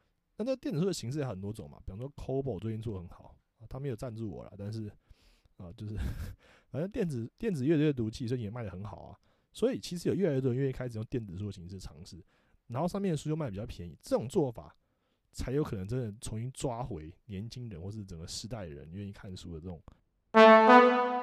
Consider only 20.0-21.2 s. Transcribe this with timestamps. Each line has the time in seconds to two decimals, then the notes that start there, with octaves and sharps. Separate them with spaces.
20.36 A3
20.68 B3